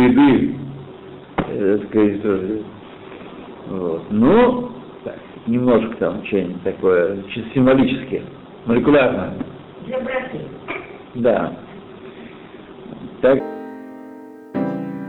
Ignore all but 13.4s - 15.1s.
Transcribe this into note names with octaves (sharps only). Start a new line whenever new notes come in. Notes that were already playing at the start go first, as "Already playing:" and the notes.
Already playing: A3 C4 D#4 G4 A#4
C#3 E3 G3 C4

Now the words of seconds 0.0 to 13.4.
еды, э, сказать. Вот. Ну, немножко там что-нибудь такое, чисто символически, молекулярно. Для братьев. Да. Так